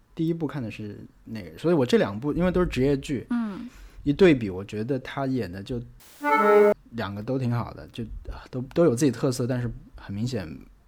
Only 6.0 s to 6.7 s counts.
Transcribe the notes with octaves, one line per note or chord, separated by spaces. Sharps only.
D4
A4
G#3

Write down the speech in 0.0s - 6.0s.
第一部看的是那个，所以我这两部因为都是职业剧，嗯，一对比，我觉得他演的就